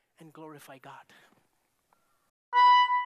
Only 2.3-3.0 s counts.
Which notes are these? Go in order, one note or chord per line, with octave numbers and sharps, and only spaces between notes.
B5